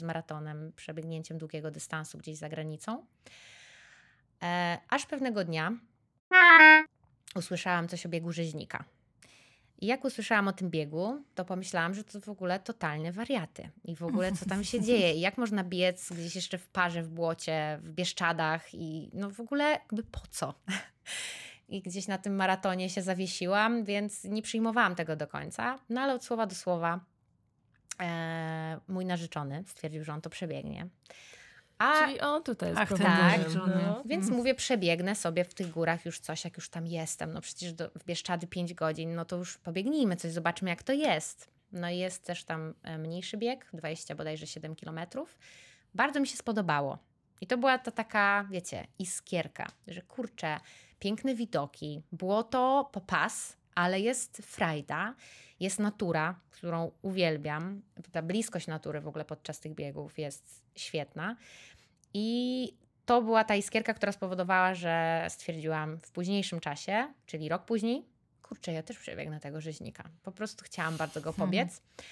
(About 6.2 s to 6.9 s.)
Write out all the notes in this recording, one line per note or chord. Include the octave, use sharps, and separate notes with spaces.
F#4
F4
E4
D#4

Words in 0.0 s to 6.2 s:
z maratonem, przebiegnięciem długiego dystansu gdzieś za granicą. E, aż pewnego dnia